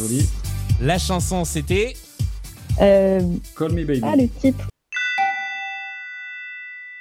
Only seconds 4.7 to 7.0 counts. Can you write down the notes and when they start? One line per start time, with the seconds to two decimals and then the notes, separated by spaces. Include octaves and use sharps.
4.92 F#6 B6 E7
5.18 G5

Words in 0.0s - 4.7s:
joli. La chanson c'était Euh, Call Me Baby. ah, le titre.